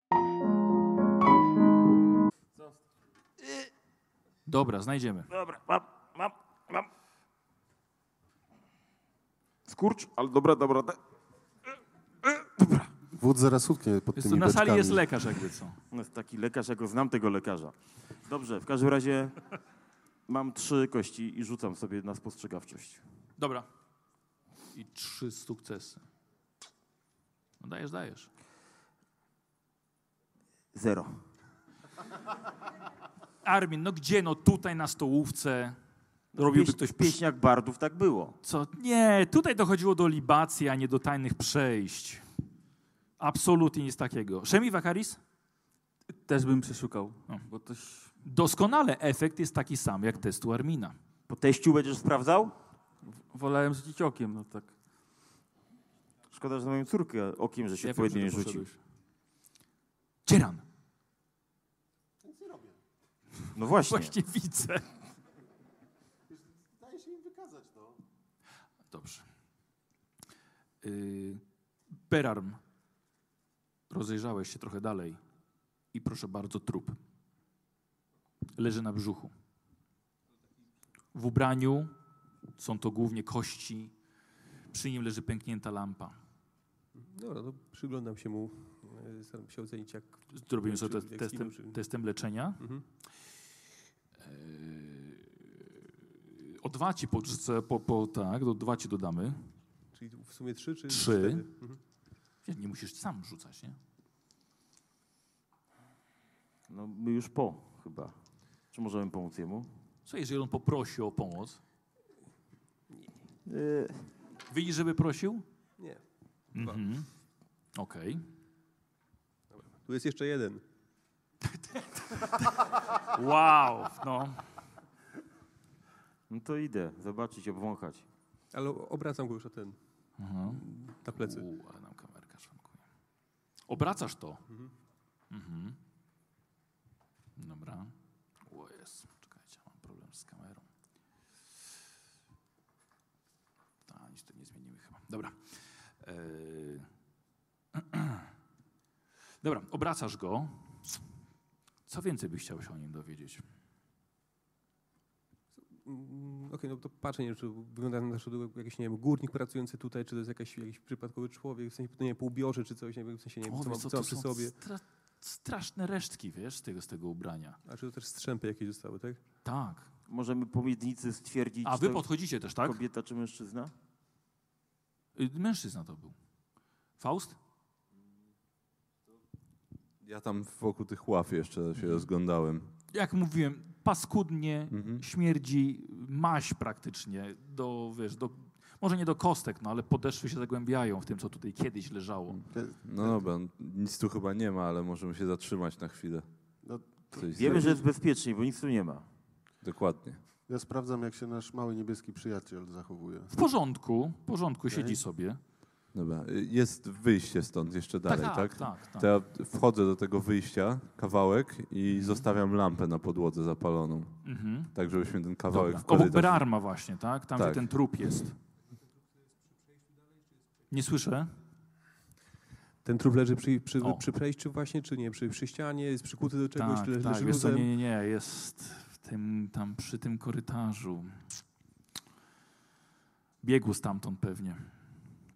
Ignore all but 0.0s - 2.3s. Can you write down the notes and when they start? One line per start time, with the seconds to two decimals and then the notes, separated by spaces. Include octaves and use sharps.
0.11 F3 A#5
0.40 G#3 C#4
0.70 F3
0.98 G#3 C#4
1.21 C#6
1.26 D#3 B5
1.56 G#3 D#4
1.85 D#3
2.15 G#3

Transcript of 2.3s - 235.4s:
Dobra, znajdziemy. Dobra, mam, mam, mam. Skurcz, ale dobra, dobra. da- Wódz zaraz utknie pod tymi na sali jest lekarz jakby co. Jest taki lekarz, ja go znam tego lekarza. Dobrze, w każdym razie mam trzy kości i rzucam sobie na spostrzegawczość. Dobra. I trzy sukcesy. No dajesz, dajesz. Zero. Armin, no gdzie? No tutaj na stołówce. Robiłby Pieśń, ktoś w pieśniach bardów tak było. Co? Nie, tutaj dochodziło do libacji, a nie do tajnych przejść. Absolutnie nic takiego. Szemi Wakaris? Też bym przeszukał, No. bo coś... Doskonale efekt jest taki sam jak testu Armina. Po teściu będziesz sprawdzał? Wolałem rzucić okiem, no tak. Szkoda, że na moją córkę okiem, że się Ja odpowiednio nie rzucił. Cieran. No właśnie. Właśnie widzę. Daje się im wykazać, no. Dobrze. Yy, Berarm. Rozejrzałeś się trochę dalej i proszę bardzo, trup. Leży na brzuchu. W ubraniu są to głównie kości. Przy nim leży pęknięta lampa. Dobra, to przyglądam się mu, e, staram się ocenić, jak... Zrobimy sobie te, testem, testem leczenia. Mhm. Yy, o dwa ci podrzucę, po, po, tak, do dwa ci dodamy. Czyli w sumie trzy, czy Trzy. cztery? Mhm. Nie, nie musisz sam rzucać, nie? No my już po chyba. Czy możemy pomóc jemu? Co jeżeli on poprosi o pomoc? Yy, Widzisz, żeby prosił? Nie. Mhm. Okej. Tu jest jeszcze jeden. Wow, no. No to idę zobaczyć, obwąchać. Ale obracam go już o ten, Mhm. na plecy. U, ale nam kamerka szwankuje. Obracasz to. Mhm. Dobra. O jest. Czekajcie, mam problem z kamerą. A, nic tu nie zmienimy chyba. Dobra. Eee. Dobra, obracasz go. Co więcej byś chciał się o nim dowiedzieć? Mm, Okej, no to patrzę, nie wiem, czy wygląda na to jak jakiś, nie wiem, górnik pracujący tutaj, czy to jest jakiś, jakiś przypadkowy człowiek, w sensie, nie wiem, półbiorze, czy coś, nie wiem, w sensie, nie wiem, O, co, co, co to przy sobie. Stra straszne resztki, wiesz, z tego, z tego ubrania. A czy to też strzępy jakieś zostały, tak? Tak. Możemy po miednicy stwierdzić, A wy podchodzicie też, tak? kobieta czy mężczyzna? Y, Mężczyzna to był. Faust? Ja tam wokół tych ław jeszcze się rozglądałem. Jak mówiłem, paskudnie, Mhm. śmierdzi maś praktycznie do, wiesz, do, może nie do kostek, no ale podeszwy się zagłębiają w tym, co tutaj kiedyś leżało. No dobra, nic tu chyba nie ma, ale możemy się zatrzymać na chwilę. No, Coś Wiemy, zrobić. że jest bezpiecznie, bo nic tu nie ma. Dokładnie. Ja sprawdzam, jak się nasz mały niebieski przyjaciel zachowuje. W porządku, w porządku, Okej. siedzi sobie. Dobra, y, jest wyjście stąd jeszcze dalej, tak? tak, tak, tak. To ja wchodzę do tego wyjścia, kawałek i zostawiam lampę na podłodze zapaloną. Mhm. Tak, żebyśmy ten kawałek Dobra. w Obok korytarz... Berarma właśnie, tak? Tam, Tak. gdzie ten trup jest. Nie słyszę? Ten trup leży przy, przy, przy przejściu właśnie, czy nie? Przy, przy ścianie, jest przykuty do czegoś, tak, czy leży, tak, leży nie, nie, nie, jest w tym, tam przy tym korytarzu. Biegł stamtąd pewnie.